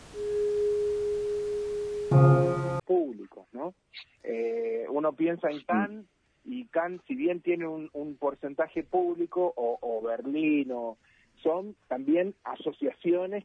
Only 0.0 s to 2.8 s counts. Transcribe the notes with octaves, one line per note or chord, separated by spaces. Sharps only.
G#4
C#3 F3